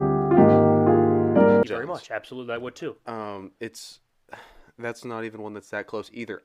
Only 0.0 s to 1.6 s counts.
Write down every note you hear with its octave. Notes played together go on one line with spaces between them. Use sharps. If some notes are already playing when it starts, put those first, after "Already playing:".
Already playing: D2 D3 G3 C4 F4 G4 G#4
F4
G#2 D#3 A#3 G4
F4 G#4
G#2 G3 A#3 A#4 D5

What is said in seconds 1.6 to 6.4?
you Jones. very much. Absolutely, I would too. Um, it's that's not even one that's that close either.